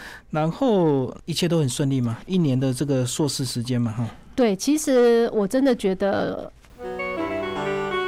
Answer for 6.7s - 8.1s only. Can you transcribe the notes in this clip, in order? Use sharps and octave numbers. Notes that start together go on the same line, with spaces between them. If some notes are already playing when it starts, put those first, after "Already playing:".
F#3 B3
C#5
G2 E4
E4
F#4
D3 G3 D4
G4
F#4